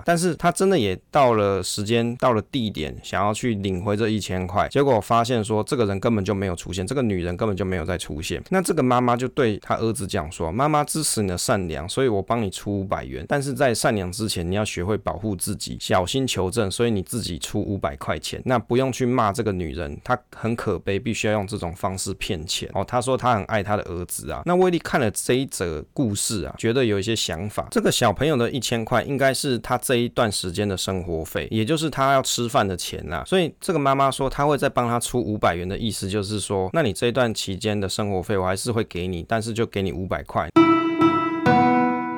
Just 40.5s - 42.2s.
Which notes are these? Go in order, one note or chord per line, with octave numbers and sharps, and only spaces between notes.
E4
E4
B3